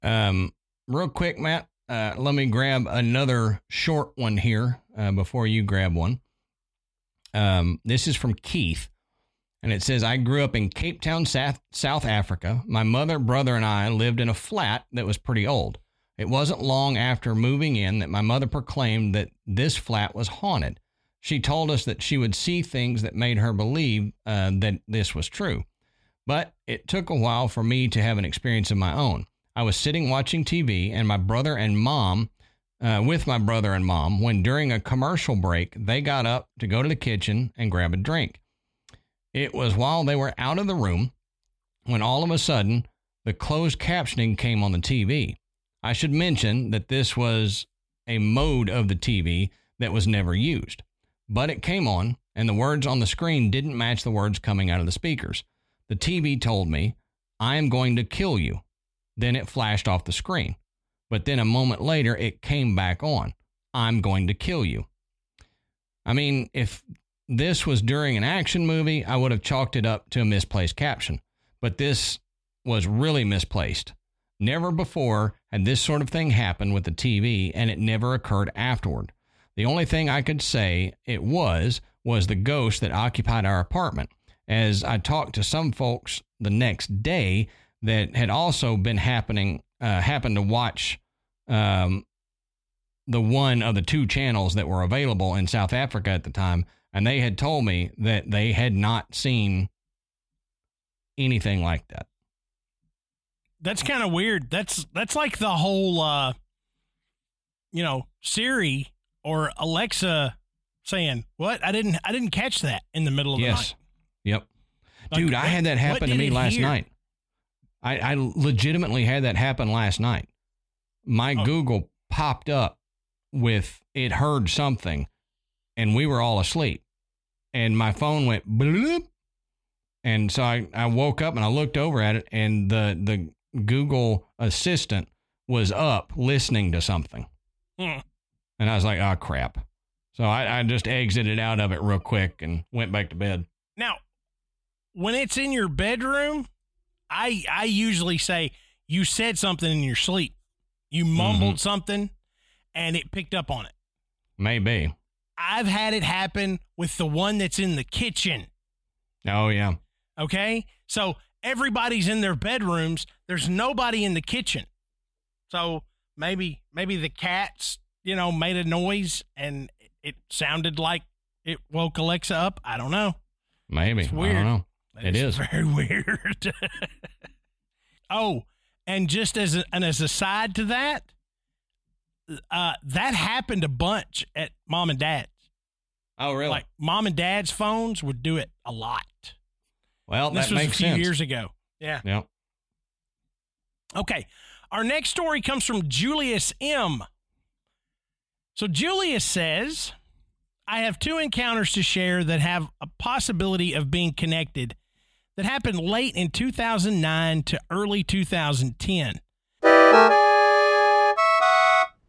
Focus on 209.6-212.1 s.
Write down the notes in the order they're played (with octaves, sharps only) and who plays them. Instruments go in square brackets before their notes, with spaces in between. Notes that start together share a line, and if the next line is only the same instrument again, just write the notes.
[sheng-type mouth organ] E4 G4 B4 D5 D#5
A3 G4 A#4 G#5 E6
G#4 D5 G#5
E5 C#6 E6
E5 F#5 C#6 D#6